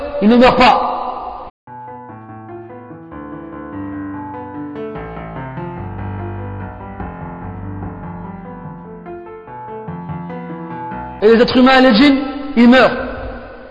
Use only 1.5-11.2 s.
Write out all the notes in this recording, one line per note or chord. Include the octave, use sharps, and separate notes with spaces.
B2
B3
A2
A2
F4
B3
E3
D2
E3
D2
G2
G2
B2
B3
D3
A3
A1
A1
C3
F3
G1
G1
F4
B3
B1
G3
F1
F2
G1
G2
F1
F2
G3
B3
F2
A3
F4
A4
B2
A3
F2
F2
B3
E3
B2
B1